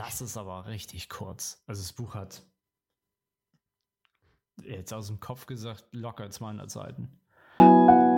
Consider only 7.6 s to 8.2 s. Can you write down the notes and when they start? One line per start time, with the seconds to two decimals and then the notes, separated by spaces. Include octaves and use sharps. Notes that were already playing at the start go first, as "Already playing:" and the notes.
Already playing: F#3 B3 E4 G#5
7.88 F#5